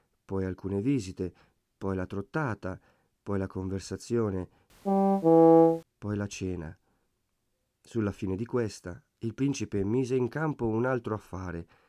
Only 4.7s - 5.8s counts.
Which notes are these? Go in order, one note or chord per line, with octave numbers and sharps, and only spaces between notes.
G3
E3